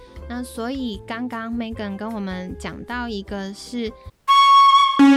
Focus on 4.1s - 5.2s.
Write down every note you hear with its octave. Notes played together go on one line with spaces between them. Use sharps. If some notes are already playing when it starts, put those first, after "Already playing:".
C#6
C#4